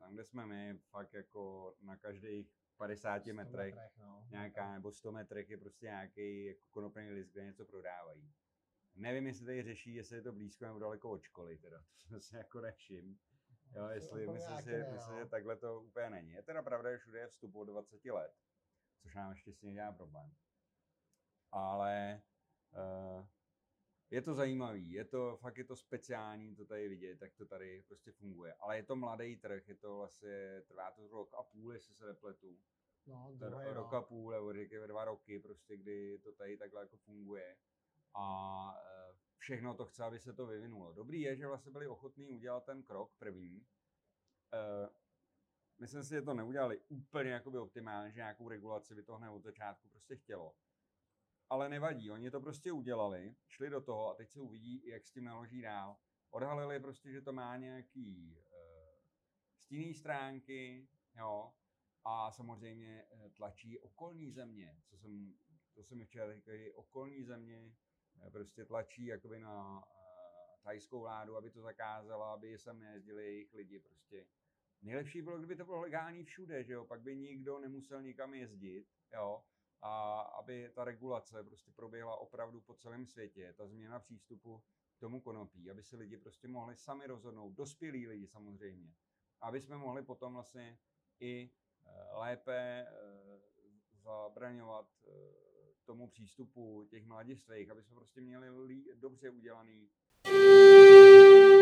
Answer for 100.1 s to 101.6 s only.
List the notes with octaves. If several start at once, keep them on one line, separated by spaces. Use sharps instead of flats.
G4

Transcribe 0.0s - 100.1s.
tam, kde jsme my, fakt jako na každých 50 100 metrech, metrech no. nějaká, nebo 100 metrech je prostě nějaký jako konopný list, kde něco prodávají. Nevím, jestli tady řeší, jestli je to blízko nebo daleko od školy, teda, to jsem si jako nevšim. Jo, jestli myslím si, myslím, no. že takhle to úplně není. Je teda pravda, že všude je vstup od 20 let, což nám ještě nedělá problém. Ale uh, je to zajímavý, je to, fakt je to speciální to tady vidět, jak to tady prostě funguje. Ale je to mladý trh, je to vlastně, trvá to rok a půl, jestli se nepletu. No, druhý rok a půl, nebo řekněme dva roky, prostě, kdy to tady takhle jako funguje. A eh, všechno to chce, aby se to vyvinulo. Dobrý je, že vlastně byli ochotní udělat ten krok první. Eh, Myslím si, že to neudělali úplně jakoby optimálně, že nějakou regulaci by to hned od začátku prostě chtělo. Ale nevadí, oni to prostě udělali, šli do toho a teď se uvidí, jak s tím naloží dál. Odhalili prostě, že to má nějaký uh, stinný stránky, jo, a samozřejmě eh, tlačí okolní země, co jsem, to jsem včera říkal, okolní země prostě tlačí jakoby na uh, thajskou vládu, aby to zakázala, aby sem nejezdili jejich lidi prostě. Nejlepší bylo, kdyby to bylo legální všude, že jo, pak by nikdo nemusel nikam jezdit, jo, a aby ta regulace prostě proběhla opravdu po celém světě, ta změna přístupu k tomu konopí, aby si lidi prostě mohli sami rozhodnout, dospělí lidi samozřejmě, aby jsme mohli potom vlastně i eh, lépe eh, zabraňovat eh, tomu přístupu těch mladistvých, aby jsme prostě měli dobře udělaný,